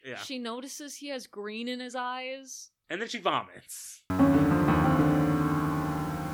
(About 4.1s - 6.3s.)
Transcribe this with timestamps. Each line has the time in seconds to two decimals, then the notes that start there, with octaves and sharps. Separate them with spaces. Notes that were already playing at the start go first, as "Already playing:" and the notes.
Already playing: F#2
4.19 D#2 C#4
4.35 D3
4.51 F3
4.68 D#2
4.83 D#2 C4
4.99 D3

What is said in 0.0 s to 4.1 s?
Yeah. She notices he has green in his eyes. and then she vomits.